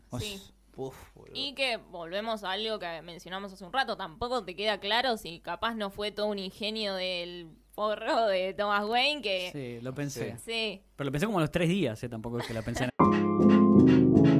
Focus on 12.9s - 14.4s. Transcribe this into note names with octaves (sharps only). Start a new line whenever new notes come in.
G#2 F3 G#3 C6 D6
G#2 F3 A3 C4
F2 C3 D#3 F#3
C#3 E3 A3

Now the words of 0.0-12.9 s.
os- Sí. uf, boludo. Y que volvemos a algo que mencionamos hace un rato, tampoco te queda claro si capaz no fue todo un ingenio del forro de Thomas Wayne que... Sí, lo pensé. Sí. Pero lo pensé como a los tres días, eh, tampoco es que la pensé en